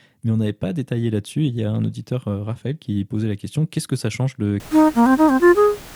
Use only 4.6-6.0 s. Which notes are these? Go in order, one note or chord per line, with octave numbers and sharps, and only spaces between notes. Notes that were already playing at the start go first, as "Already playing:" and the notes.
D#4
A#3
C4
D#4
C4
F4
G#4